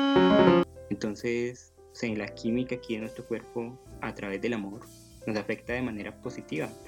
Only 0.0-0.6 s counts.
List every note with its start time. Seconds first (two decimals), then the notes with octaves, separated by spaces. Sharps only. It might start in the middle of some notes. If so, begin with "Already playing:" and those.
Already playing: C#4
0.16 F#3
0.30 G#3
0.39 F#3
0.47 F3